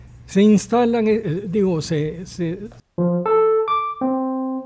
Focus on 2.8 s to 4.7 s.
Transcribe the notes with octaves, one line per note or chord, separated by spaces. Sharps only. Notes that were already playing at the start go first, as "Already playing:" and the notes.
F3
A4
D6
C4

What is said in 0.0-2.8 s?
Se instalan, digo, se, se